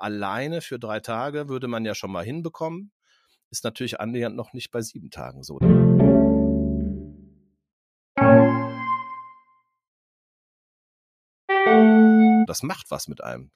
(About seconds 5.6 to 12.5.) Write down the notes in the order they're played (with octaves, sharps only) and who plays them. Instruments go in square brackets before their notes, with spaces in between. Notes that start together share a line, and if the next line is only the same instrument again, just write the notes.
[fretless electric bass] C3 F3 G3 A3
D2 G3 A3 C#4
[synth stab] A#2 C#4 [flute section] C#5 G5 A5
[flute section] C6
[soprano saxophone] G4
[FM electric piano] A3 [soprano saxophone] F#5